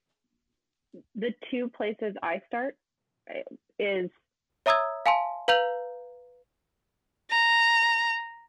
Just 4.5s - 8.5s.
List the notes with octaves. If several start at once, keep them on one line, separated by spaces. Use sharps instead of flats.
C#5 E5 A#5 D#6 E6 G#6
F5 G#5 A5 C6
B4 F5 A#5 G6 F7 F#7
A#5